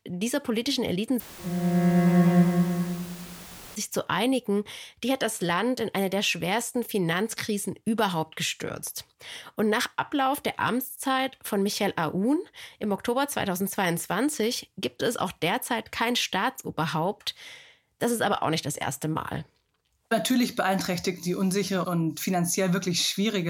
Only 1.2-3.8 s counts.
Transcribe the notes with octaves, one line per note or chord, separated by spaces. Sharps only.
F3 F#3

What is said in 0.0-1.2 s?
dieser politischen Eliten,